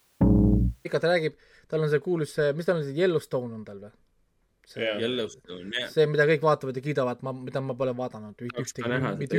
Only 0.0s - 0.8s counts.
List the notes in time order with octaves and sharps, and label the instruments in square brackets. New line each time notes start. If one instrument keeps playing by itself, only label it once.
[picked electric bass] A#1 F#3 C#4 [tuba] G#2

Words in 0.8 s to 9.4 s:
pikalt räägib, tal on see kuulus mis tal on see Yellowstone on tal või? Yellowstone, jah. see, mida kõik vaatavad ja kiidavad, ma, mida ma pole vaadanud, ühtegi näha, seda mitte